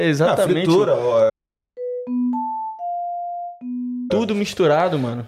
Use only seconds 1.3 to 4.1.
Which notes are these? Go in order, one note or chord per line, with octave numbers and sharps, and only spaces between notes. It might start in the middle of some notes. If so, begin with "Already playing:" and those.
B4
B3
A5
F5
B3